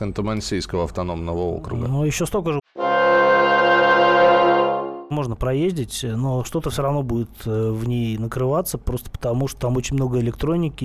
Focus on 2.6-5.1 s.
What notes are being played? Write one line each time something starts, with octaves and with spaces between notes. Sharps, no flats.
C#2 F4 C5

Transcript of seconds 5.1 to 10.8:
можно проездить, но что-то все равно будет э, в ней накрываться, просто потому что там очень много электроники